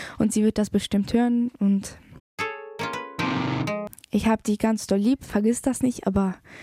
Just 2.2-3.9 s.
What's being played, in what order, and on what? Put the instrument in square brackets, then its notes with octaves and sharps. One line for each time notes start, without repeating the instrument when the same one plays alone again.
[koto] G#4 A4 C#5
A#3 C#4 F4
B4
[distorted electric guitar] C3 D#3 [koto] F3 G4
[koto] G#3